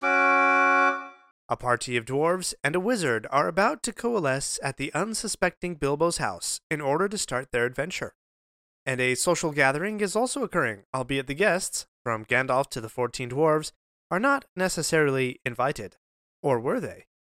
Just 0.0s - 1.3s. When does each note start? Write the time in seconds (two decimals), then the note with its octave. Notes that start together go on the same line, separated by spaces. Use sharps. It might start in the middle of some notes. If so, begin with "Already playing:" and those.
0.03 C#4 F#4 D6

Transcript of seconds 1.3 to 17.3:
A party of dwarves and a wizard are about to coalesce at the unsuspecting Bilbo's house in order to start their adventure. And a social gathering is also occurring, albeit the guests, from Gandalf to the fourteen dwarves, are not necessarily invited. Or were they?